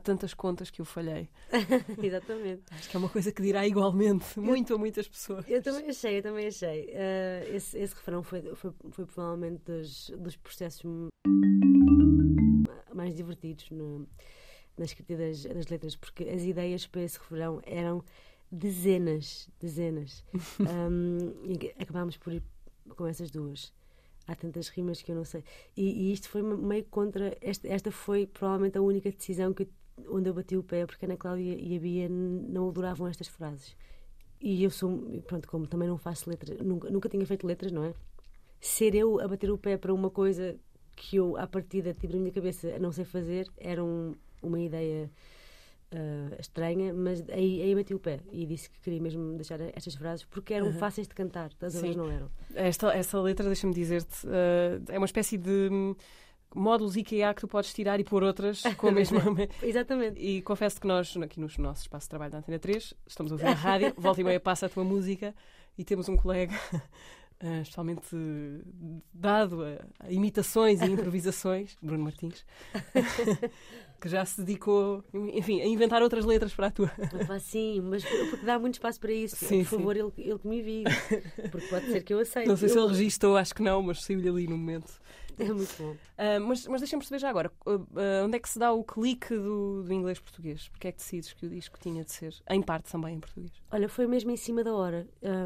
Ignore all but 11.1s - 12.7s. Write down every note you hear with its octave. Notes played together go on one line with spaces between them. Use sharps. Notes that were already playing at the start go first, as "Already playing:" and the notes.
G3 D4
G3
G3 C#4
C#4
D#2
D4
D#3 D#4
D#3
A3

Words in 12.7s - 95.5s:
mais divertidos no- na escrita das, das letras, porque as ideias para esse refrão eram dezenas, dezenas. Ahm, e acabámos por ir com essas duas. Há tantas rimas que eu não sei. E, e isto foi meio contra. Esta, esta foi provavelmente a única decisão que, onde eu bati o pé, porque a Ana Cláudia e a Bia não adoravam estas frases. E eu sou, pronto, como também não faço letras, nunca, nunca tinha feito letras, não é? Ser eu a bater o pé para uma coisa que eu, à partida, tive na minha cabeça a não sei fazer, era um- uma ideia ah, estranha, mas aí, aí bati o pé e disse que queria mesmo deixar estas frases porque eram Uhum. fáceis de cantar, das outras não eram. Esta, essa letra, deixa-me dizer-te, ah, é uma espécie de hum, módulos IKEA que tu podes tirar e pôr outras com a mesma. Exatamente. E confesso que nós, aqui no nosso espaço de trabalho da Antena 3, estamos a ouvir a rádio, volta e meia passa a tua música e temos um colega uh, especialmente dado a, a, imitações e improvisações, Bruno Martins, que já se dedicou, enfim, a inventar outras letras para a tua. sim, mas porque dá muito espaço para isso. Sim, Por favor, ele, ele que me envie. Porque pode ser que eu aceite. Não sei eu... se ele registou, acho que não, mas saiu-lhe ali no momento. É muito bom. Uh, mas mas deixa-me perceber já agora, uh, onde é que se dá o clique do, do inglês-português? Porque é que decides que o disco tinha de ser, em parte também em português? Olha, foi mesmo em cima da hora.